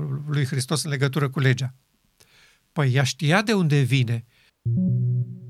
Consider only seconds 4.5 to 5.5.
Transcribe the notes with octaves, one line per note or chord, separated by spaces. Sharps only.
A#2
F#3
B2